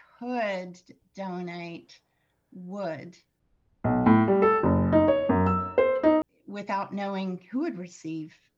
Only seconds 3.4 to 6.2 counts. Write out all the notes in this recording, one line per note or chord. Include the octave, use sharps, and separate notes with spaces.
B1
A2
G3
A4
F#1
D#4
C#5
F#2
E6
C5
D#4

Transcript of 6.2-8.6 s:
without knowing who would receive